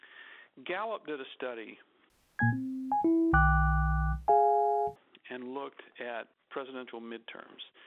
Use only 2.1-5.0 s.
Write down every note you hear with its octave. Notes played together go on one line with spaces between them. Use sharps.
A#2 A#3 G#5 G#6
C4
G#5
E4
B1 D#3 G5 D6 F#6
G#4 F5 G#5